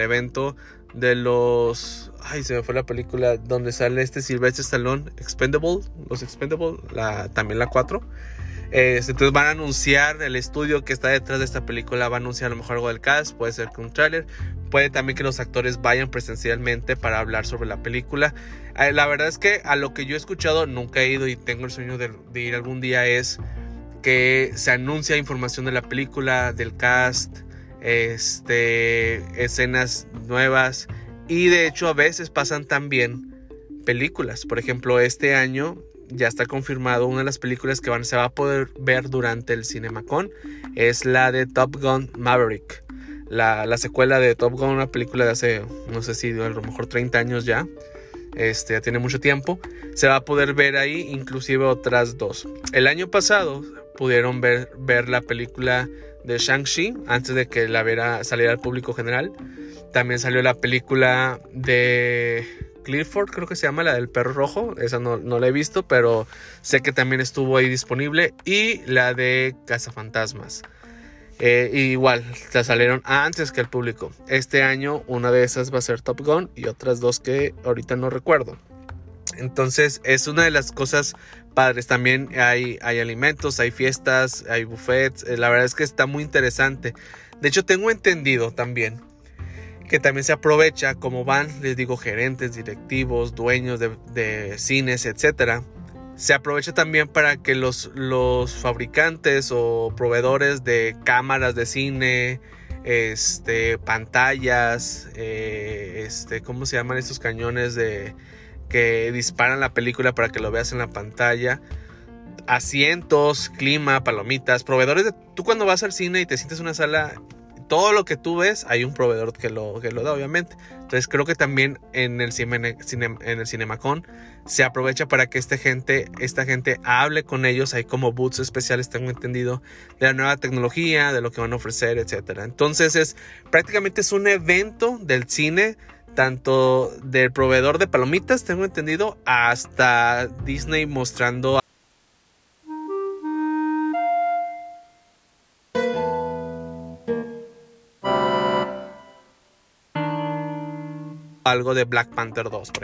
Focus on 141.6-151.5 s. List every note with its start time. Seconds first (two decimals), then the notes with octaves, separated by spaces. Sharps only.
142.66 D#4
142.88 G4
143.22 D#4
143.93 F5
145.75 A#3 B4
145.94 E2 A5
147.08 D#2 A#3
148.04 D2 C3 G3 B5
149.95 D#3 D4